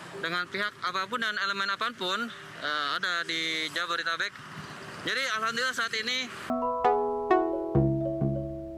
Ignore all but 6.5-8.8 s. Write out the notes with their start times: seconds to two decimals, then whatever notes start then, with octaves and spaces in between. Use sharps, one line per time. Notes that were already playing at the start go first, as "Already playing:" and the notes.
Already playing: B3 E5 C#6 E6
6.62 B4 B5
6.84 B3 G#4 G#5
7.30 E4 F#4 E5
7.53 C#5
7.75 C#2 E4 E5
8.01 E5
8.05 C#5
8.21 C#2
8.36 C#5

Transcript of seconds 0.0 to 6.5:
dengan pihak apa pun dan elemen apa pun uh, ada di Jabodetabek. Jadi alhamdulillah saat ini